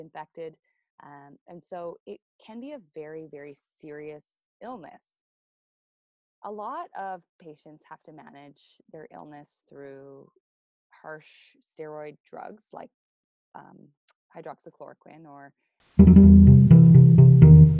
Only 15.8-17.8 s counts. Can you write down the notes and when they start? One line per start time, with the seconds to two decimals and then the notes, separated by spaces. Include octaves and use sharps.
15.99 E2 G3
16.07 F#3
16.16 G3
16.23 E2
16.47 C3
16.70 C3 E3
16.94 C3
17.18 C3
17.41 E2 D#3